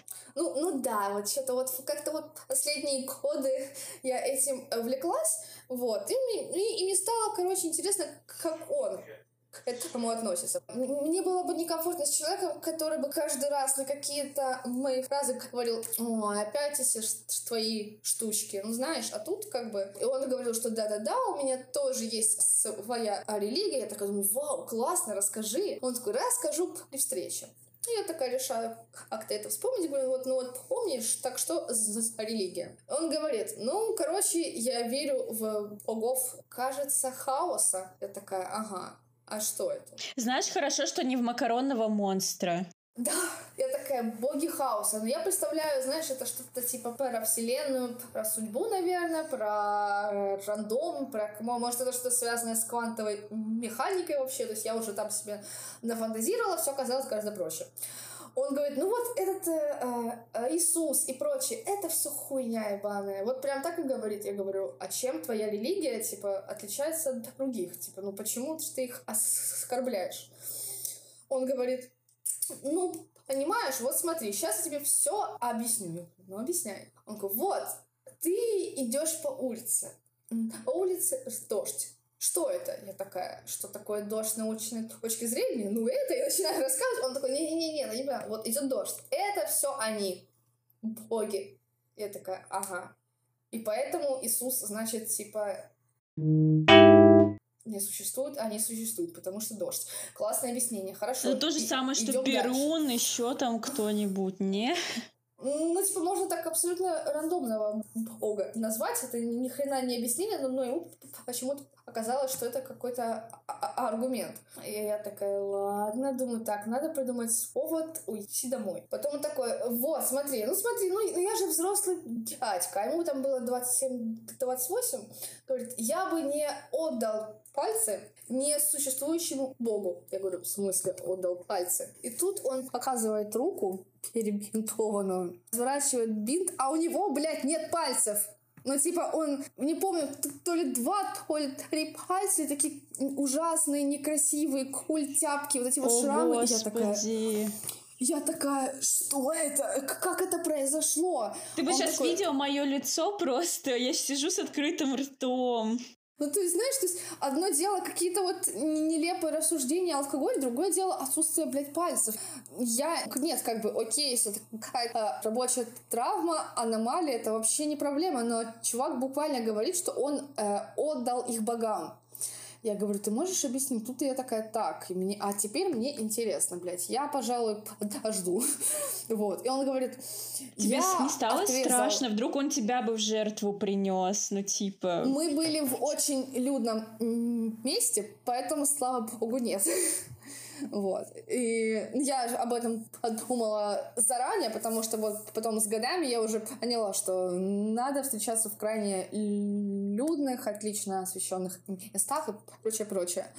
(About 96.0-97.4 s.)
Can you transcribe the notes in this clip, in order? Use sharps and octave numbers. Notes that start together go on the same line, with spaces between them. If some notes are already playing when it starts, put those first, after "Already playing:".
D#3
G#2 E4 G4